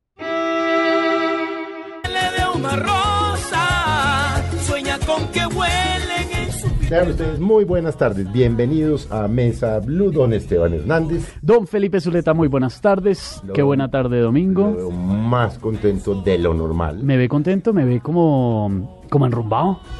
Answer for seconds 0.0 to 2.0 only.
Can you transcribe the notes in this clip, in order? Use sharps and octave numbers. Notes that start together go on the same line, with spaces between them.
E4 G4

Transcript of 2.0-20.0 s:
una rosa, sueña con que huelen en su Sean ustedes muy buenas tardes, bienvenidos a Mesa Blue, don Esteban Hernández. Don Felipe Zuleta, muy buenas tardes. Lo- Qué buena tarde, Lo domingo. veo más contento de lo normal, Me ve contento, me ve como, como enrumbado.